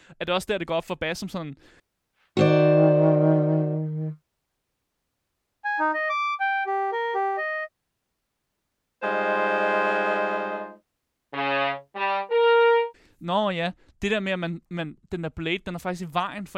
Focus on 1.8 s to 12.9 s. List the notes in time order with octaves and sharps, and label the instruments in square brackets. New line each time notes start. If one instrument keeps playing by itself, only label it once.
[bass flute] D#3 [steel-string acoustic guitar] F#4 C5 D5
[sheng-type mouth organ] G#5
D#4
D#5
D6
G5
G4
A#4
G4
D#5
[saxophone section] G3 G#3 D#4 F4 C5 D#5
[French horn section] C#3
G3
A#4